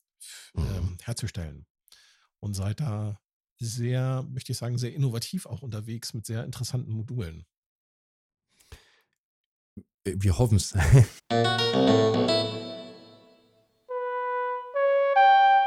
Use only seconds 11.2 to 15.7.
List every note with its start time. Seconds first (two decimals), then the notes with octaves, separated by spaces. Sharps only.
11.31 A#2
11.45 F#4
11.59 A#4
11.74 C2
11.88 A2
12.14 B1
12.29 E4
13.91 B4
14.75 C#5
15.16 G5